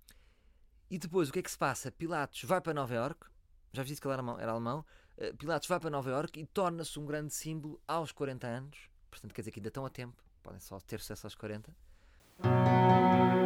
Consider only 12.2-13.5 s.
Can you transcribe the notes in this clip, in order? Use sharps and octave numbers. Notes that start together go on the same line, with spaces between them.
B2 F#3
B3
B3
B2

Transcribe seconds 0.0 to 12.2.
E depois, o que é que se passa? Pilatos vai para Nova York, já disse que ele era alemão, Pilatos vai para Nova York e torna-se um grande símbolo aos 40 anos. Portanto, quer dizer que ainda estão a tempo. Podem só ter sucesso aos 40.